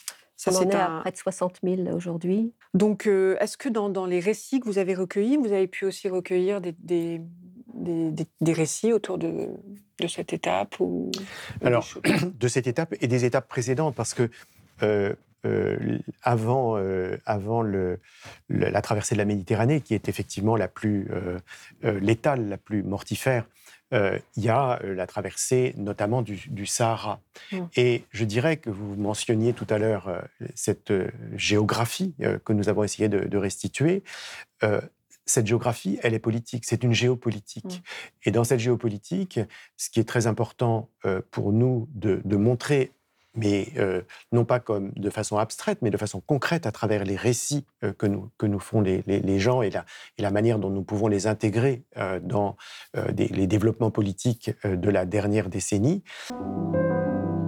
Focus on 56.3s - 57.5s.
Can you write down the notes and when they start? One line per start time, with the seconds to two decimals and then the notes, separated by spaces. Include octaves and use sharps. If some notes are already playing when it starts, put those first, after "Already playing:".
Already playing: B3
56.40 G2
56.57 E3
56.73 G2 C5
56.90 B3
57.06 G2
57.23 E3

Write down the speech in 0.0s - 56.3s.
Ça, On en est à près de 60 000 aujourd'hui. Donc, euh, est-ce que dans, les récits que vous avez recueillis, vous avez pu aussi recueillir des, des, des, récits autour de, de cette étape ou, Alors, de cette étape et des étapes précédentes, parce que euh, euh, avant, avant le, la traversée de la Méditerranée, qui est effectivement la plus létale, la plus mortifère, euh, il y a euh, la traversée notamment du, Sahara. Et je dirais que vous mentionniez tout à l'heure euh, cette géographie que nous avons essayé de, restituer. cette géographie, elle est politique, c'est une géopolitique. Et dans cette géopolitique, ce qui est très important pour nous de, de montrer mais euh, non pas comme de façon abstraite, mais de façon concrète à travers les récits euh, que, nous, que nous font les, les, gens et la, et la manière dont nous pouvons les intégrer euh, dans les développements politiques de la dernière décennie,